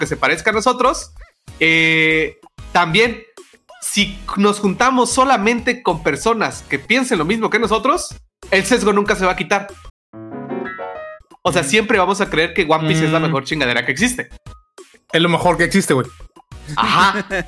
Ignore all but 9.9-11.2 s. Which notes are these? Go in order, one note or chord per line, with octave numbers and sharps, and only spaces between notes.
A2
C#3 G#3 B3
F#3 G3 A#3 C4 F4 F#4
E6 F#6 G#6 A#6 B6
A#4 C#5 E5 F#5 A5
D#5